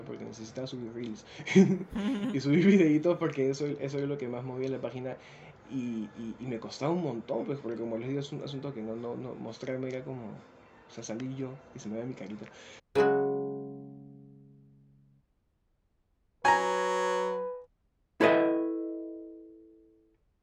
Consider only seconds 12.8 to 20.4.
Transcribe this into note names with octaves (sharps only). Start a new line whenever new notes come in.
C#3 F#3 G#3 F#4
F#3 B4 G#5 A#5
E4 A4 B4 D#5 E5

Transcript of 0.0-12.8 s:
Porque necesitaba subir reels y subir videitos porque eso, eso es lo que más movía la página y, y, me costaba un montón, pues porque como les digo es un asunto que no, no, no mostrarme era como sea, salí yo y se me ve mi carita.